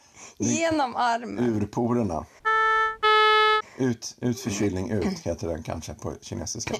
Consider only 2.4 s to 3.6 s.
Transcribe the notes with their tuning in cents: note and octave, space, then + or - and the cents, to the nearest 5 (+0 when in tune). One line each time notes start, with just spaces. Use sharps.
A4 +5
A4 -40